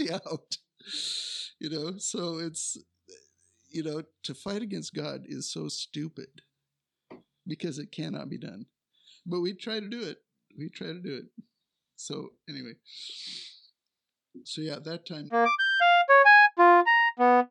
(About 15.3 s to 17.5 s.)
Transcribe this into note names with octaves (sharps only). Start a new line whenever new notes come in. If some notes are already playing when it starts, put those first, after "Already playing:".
A#3
D6
G6
F5
C#5
G#5
F4
A#5
B3